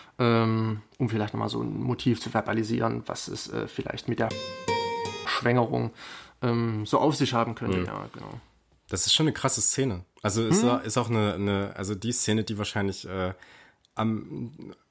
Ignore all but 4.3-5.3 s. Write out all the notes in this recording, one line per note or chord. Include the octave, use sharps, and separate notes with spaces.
C5
A#4
G#4